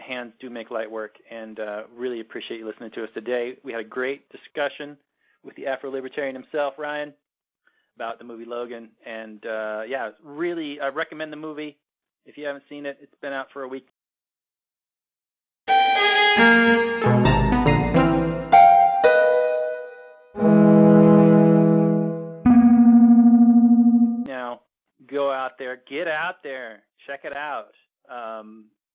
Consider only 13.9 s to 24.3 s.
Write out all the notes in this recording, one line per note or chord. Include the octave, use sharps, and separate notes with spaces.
G5
G#4
A#3
B2 G#3 A4
G#1 C3 A5 A#5
B3
A#1 D3 A#5 C7 D#7
E3 C4 F6
F5 G5
B4 D#5
E3 G#3
A#3 B3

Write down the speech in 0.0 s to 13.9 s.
hands do make light work. And uh, really appreciate you listening to us today. We had a great discussion with the Afro Libertarian himself, Ryan, about the movie Logan. And uh, yeah, really, I recommend the movie. If you haven't seen it, it's been out for a week